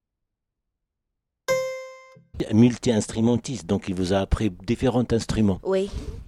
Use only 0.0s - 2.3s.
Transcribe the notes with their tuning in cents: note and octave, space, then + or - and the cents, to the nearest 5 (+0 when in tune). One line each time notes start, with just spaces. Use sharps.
C5 -5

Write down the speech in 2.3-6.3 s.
Multi-instrumentiste, donc il vous a appris différents instruments, Oui.